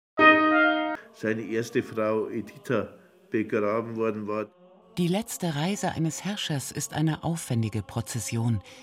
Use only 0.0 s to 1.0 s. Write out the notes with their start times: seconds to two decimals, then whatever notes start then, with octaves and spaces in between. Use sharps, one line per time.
0.19 D#4 D#5
0.53 F5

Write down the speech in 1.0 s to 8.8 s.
seine erste Frau Editha begraben worden war. Die letzte Reise eines Herrschers ist eine aufwendige Prozession,